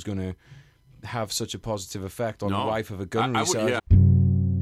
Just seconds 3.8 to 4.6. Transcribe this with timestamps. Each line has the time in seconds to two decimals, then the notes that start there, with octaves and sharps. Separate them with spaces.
3.91 F#2 C3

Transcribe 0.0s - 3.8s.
going to have such a positive effect on the wife of a gunnery I- I would- sergeant